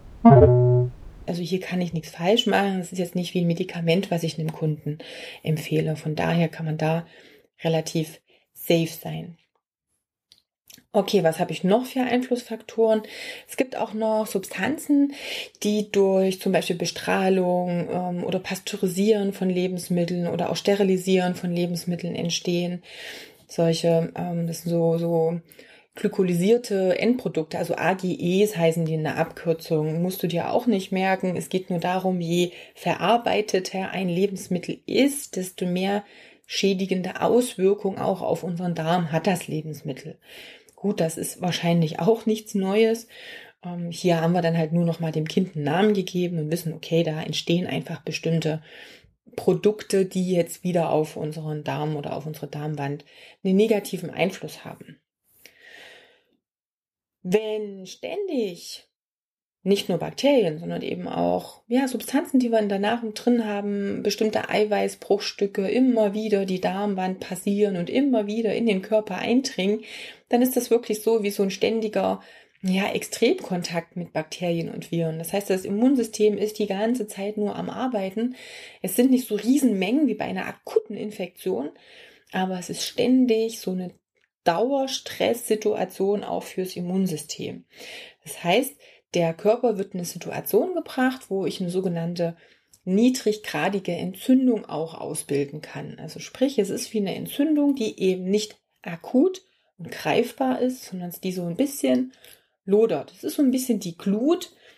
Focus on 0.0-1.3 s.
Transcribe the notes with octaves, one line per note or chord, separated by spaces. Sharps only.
A#3
C#3
B2
F2
B2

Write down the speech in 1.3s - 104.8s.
Also hier kann ich nichts falsch machen. Es ist jetzt nicht wie ein Medikament, was ich einem Kunden empfehle. Von daher kann man da relativ safe sein. Okay, was habe ich noch für Einflussfaktoren? Es gibt auch noch Substanzen, die durch zum Beispiel Bestrahlung ähm, oder Pasteurisieren von Lebensmitteln oder auch Sterilisieren von Lebensmitteln entstehen. Solche, ähm, das sind so, so glykolisierte Endprodukte, also AGEs heißen die in der Abkürzung, musst du dir auch nicht merken. Es geht nur darum, je verarbeiteter ein Lebensmittel ist, desto mehr schädigende Auswirkungen auch auf unseren Darm hat das Lebensmittel. Gut, das ist wahrscheinlich auch nichts Neues. Ähm, hier haben wir dann halt nur noch mal dem Kind einen Namen gegeben und wissen, okay, da entstehen einfach bestimmte Produkte, die jetzt wieder auf unseren Darm oder auf unsere Darmwand einen negativen Einfluss haben. Wenn ständig nicht nur Bakterien, sondern eben auch ja, Substanzen, die wir in der Nahrung drin haben, bestimmte Eiweißbruchstücke immer wieder die Darmwand passieren und immer wieder in den Körper eindringen, dann ist das wirklich so wie so ein ständiger ja, Extremkontakt mit Bakterien und Viren. Das heißt, das Immunsystem ist die ganze Zeit nur am Arbeiten. Es sind nicht so Riesenmengen wie bei einer akuten Infektion, aber es ist ständig so eine Dauerstresssituation auch fürs Immunsystem. Das heißt, der Körper wird in eine Situation gebracht, wo ich eine sogenannte niedriggradige Entzündung auch ausbilden kann. Also sprich, es ist wie eine Entzündung, die eben nicht akut und greifbar ist, sondern die so ein bisschen lodert. Es ist so ein bisschen die Glut,